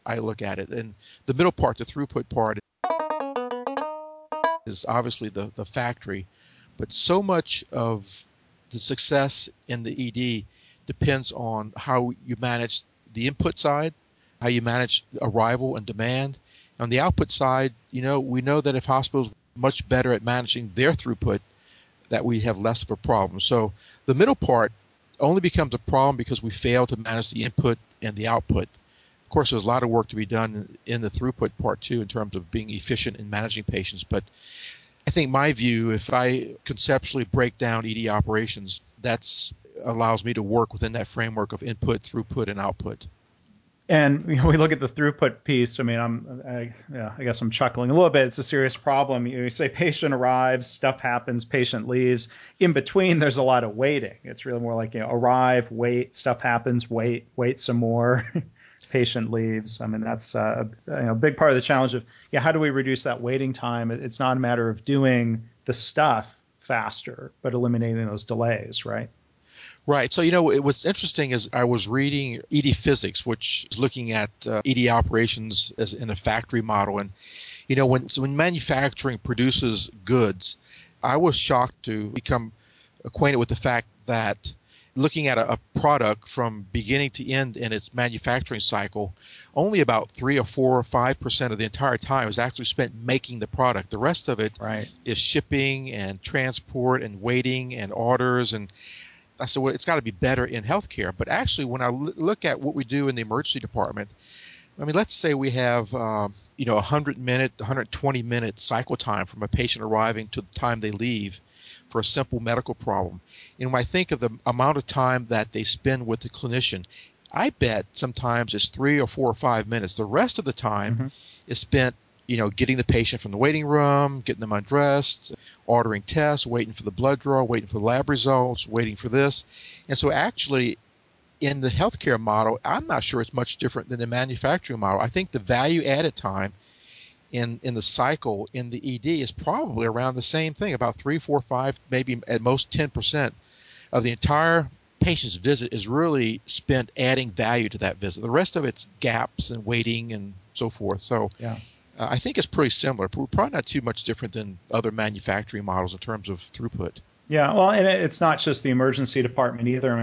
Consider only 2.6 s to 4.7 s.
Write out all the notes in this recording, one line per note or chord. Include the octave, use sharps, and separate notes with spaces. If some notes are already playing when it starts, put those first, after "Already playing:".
F#4
E4
D#4
D#4
C#4
B3
B3
C#4
C#4
D#4
D#4
E4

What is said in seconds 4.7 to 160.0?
is obviously the, the factory. But so much of the success in the ED depends on how you manage the input side, how you manage arrival and demand. On the output side, you know, we know that if hospitals much better at managing their throughput, that we have less of a problem. So the middle part only becomes a problem because we fail to manage the input and the output. Of course, there's a lot of work to be done in the throughput part too, in terms of being efficient in managing patients. But I think my view, if I conceptually break down ED operations, that's allows me to work within that framework of input, throughput, and output and you know, we look at the throughput piece. I mean, I'm, I, yeah, I guess I'm chuckling a little bit. It's a serious problem. You, know, you say patient arrives, stuff happens, patient leaves. In between, there's a lot of waiting. It's really more like you know, arrive, wait, stuff happens, wait, wait some more. patient leaves. I mean, that's uh, you know, a big part of the challenge of yeah, how do we reduce that waiting time? It's not a matter of doing the stuff faster, but eliminating those delays, right? Right. So, you know, what's interesting is I was reading ED Physics, which is looking at uh, ED operations as in a factory model. And, you know, when, so when manufacturing produces goods, I was shocked to become acquainted with the fact that looking at a, a, product from beginning to end in its manufacturing cycle, only about three or four or five percent of the entire time is actually spent making the product. The rest of it right. is shipping and transport and waiting and orders and I said, well, it's got to be better in healthcare. But actually, when I l- look at what we do in the emergency department, I mean, let's say we have, uh, you know, a 100 minute, 120 minute cycle time from a patient arriving to the time they leave for a simple medical problem. And when I think of the amount of time that they spend with the clinician, I bet sometimes it's three or four or five minutes. The rest of the time mm-hmm. is spent you know, getting the patient from the waiting room, getting them undressed, ordering tests, waiting for the blood draw, waiting for the lab results, waiting for this. And so actually in the healthcare model, I'm not sure it's much different than the manufacturing model. I think the value added time in in the cycle in the ED is probably around the same thing, about three, four, five, maybe at most ten percent of the entire patient's visit is really spent adding value to that visit. The rest of it's gaps and waiting and so forth. So yeah. Uh, I think it's pretty similar. but we're Probably not too much different than other manufacturing models in terms of throughput. Yeah, well, and it's not just the emergency department either. I